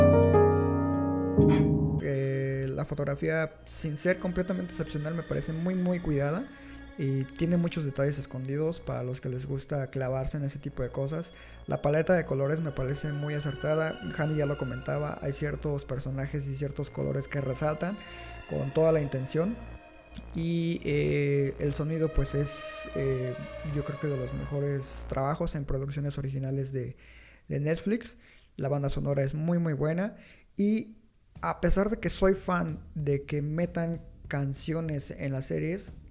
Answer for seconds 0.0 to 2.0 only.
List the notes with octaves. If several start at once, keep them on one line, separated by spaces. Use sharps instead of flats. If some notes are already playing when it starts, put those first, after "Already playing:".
Already playing: F#2 D#3 G#3 B3 D5
A#4
G#4
D2 C3 D#3 G#3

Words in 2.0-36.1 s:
eh, la fotografía, sin ser completamente excepcional, me parece muy muy cuidada. Y tiene muchos detalles escondidos para los que les gusta clavarse en ese tipo de cosas. La paleta de colores me parece muy acertada. Hani ya lo comentaba, hay ciertos personajes y ciertos colores que resaltan con toda la intención. Y eh, el sonido pues es eh, yo creo que de los mejores trabajos en producciones originales de, Netflix. La banda sonora es muy muy buena. Y a pesar de que soy fan de que metan canciones en las series,